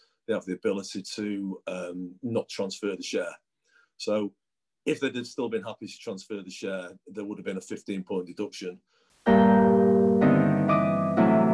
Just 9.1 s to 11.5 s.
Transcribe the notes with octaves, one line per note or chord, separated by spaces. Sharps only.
G2 A#2 A#4 G5 G6
D3 D#3 B3 C4 D#4 E4
E3 D#5 D6 D#6
A2 C3 E3 F#3 E4 F#4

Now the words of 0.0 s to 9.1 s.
they have the ability to um, not transfer the share. So, if they'd have still been happy to transfer the share, there would have been a 15 point deduction.